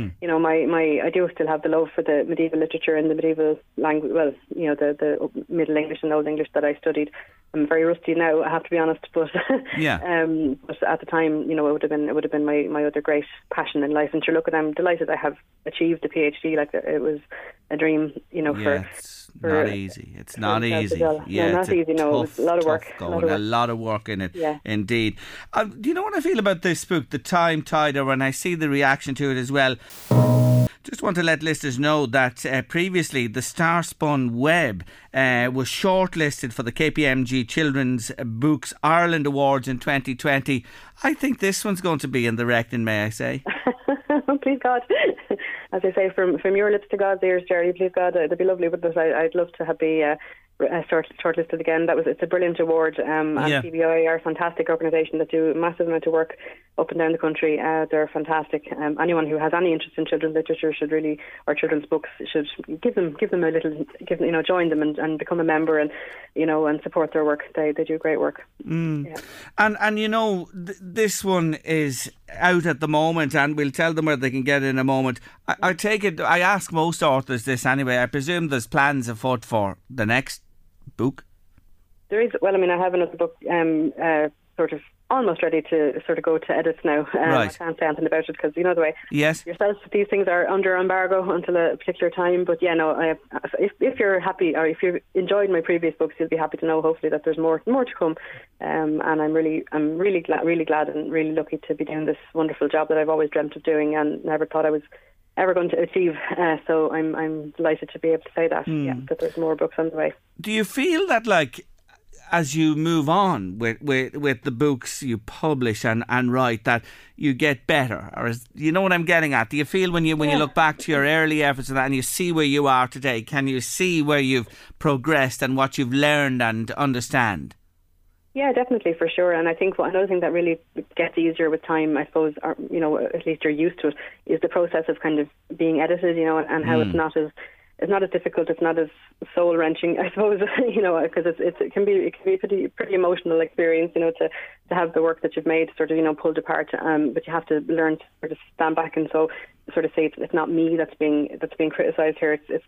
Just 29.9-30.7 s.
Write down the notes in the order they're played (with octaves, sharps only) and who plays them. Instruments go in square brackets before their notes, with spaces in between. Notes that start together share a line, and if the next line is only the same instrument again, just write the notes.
[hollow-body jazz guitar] B1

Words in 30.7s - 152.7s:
Just want to let listeners know that uh, previously the Star Spun Web uh, was shortlisted for the KPMG Children's Books Ireland Awards in 2020. I think this one's going to be in the reckoning, may I say? Please God. As I say, from from your lips to God's ears, Jerry, please God, it'd be lovely. But I, I'd love to have be uh, uh, short, shortlisted again. That was it's a brilliant award. Um, and Yeah. CBI are a fantastic organisation that do a massive amount of work up and down the country. Uh, they're fantastic. Um, anyone who has any interest in children's literature should really, or children's books, should give them give them a little, give you know, join them and, and become a member and you know and support their work. They they do great work. Mm. And and you know th- this one is out at the moment, and we'll tell them where they can get it in a moment. I, I take it. I ask most authors this anyway. I presume there's plans afoot for the next book. There is, well, I mean, I have another book um, uh, sort of almost ready to sort of go to edits now. Um, I can't say anything about it because, you know, the way Yes. yourself, these things are under embargo until a particular time. But yeah, no, I, if, if you're happy or if you enjoyed my previous books, you'll be happy to know hopefully that there's more more to come. Um, and I'm really, I'm really glad, really glad and really lucky to be doing this wonderful job that I've always dreamt of doing and never thought I was ever going to achieve. Uh, so I'm, I'm delighted to be able to say that, Hmm. yeah, that there's more books on the way. Do you feel that like as you move on with, with, with the books you publish and, and write that you get better or is, you know what I'm getting at do you feel when you when you look back to your early efforts and that and you see where you are today can you see where you've progressed and what you've learned and understand Yeah, definitely for sure. And I think what, another thing that really gets easier with time, I suppose, or, you know, at least you're used to it, is the process of kind of being edited, you know, and, and how Mm. it's not as it's not as difficult, it's not as soul wrenching, I suppose, you know, because it's, it's it can be it can be a pretty pretty emotional experience, you know, to to have the work that you've made sort of you know pulled apart, um, but you have to learn to sort of stand back and so sort of say it's, it's not me that's being that's being criticised here, it's it's